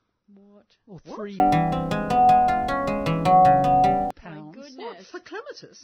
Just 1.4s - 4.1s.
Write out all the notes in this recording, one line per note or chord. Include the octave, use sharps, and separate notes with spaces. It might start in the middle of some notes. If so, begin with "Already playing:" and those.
Already playing: G3 B3 D4
E3
C4
G#3
B3
G#3
F4
C#4
G#3
E3
F#3
C#3
B3
G3